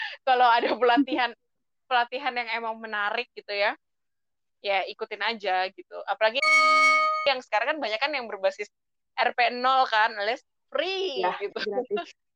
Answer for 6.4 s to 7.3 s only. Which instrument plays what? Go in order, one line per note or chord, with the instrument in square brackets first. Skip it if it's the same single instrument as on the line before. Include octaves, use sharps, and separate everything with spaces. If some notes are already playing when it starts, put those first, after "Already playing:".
[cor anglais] D#5 [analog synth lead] C#7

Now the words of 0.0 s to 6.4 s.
kalau ada pelatihan pelatihan yang emang menarik gitu ya ya ikutin aja gitu. Apalagi